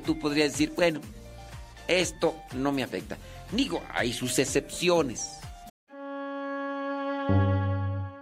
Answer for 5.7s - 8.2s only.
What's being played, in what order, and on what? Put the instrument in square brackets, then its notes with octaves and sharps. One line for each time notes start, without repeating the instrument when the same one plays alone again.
[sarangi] C#4
[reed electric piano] G2